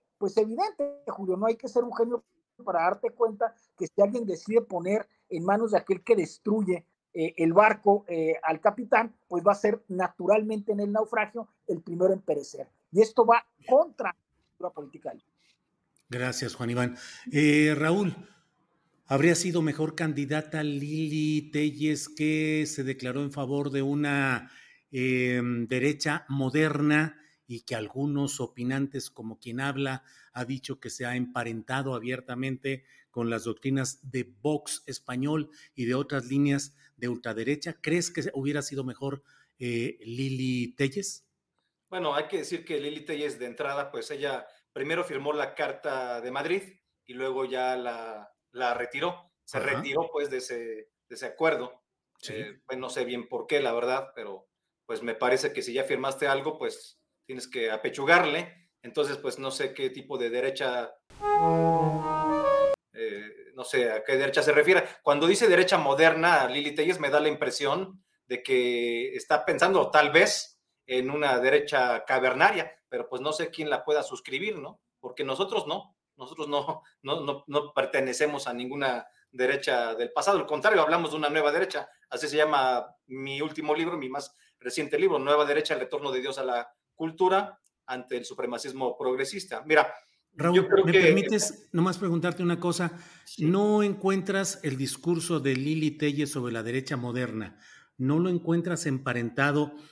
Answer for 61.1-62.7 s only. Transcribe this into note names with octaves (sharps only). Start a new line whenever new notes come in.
G#4
E3
D#3
D#4
D5
C#5